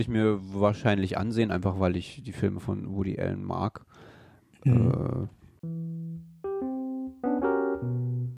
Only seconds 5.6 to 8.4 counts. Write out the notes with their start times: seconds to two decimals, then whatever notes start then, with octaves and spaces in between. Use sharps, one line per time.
5.63 E3
6.44 G4
6.62 C4
7.24 B3 C#4 D4
7.42 C#4 F#4 G4 A#4
7.82 B2